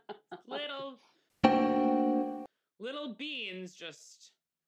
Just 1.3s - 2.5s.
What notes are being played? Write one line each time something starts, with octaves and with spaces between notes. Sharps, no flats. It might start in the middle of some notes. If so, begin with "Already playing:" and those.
A3 A#3 D4 F#4 C5 G5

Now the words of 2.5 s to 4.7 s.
little beans just